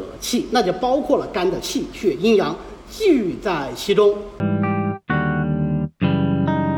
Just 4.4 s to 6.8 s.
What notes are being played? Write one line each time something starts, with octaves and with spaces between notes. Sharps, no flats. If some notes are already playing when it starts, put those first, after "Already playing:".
Already playing: G#2 E3 G3
G4
D#2 D3 G3 F#4
F#2 C#3 E3 G3
D#4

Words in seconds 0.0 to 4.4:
气，那就包括了肝的气血阴阳聚在其中。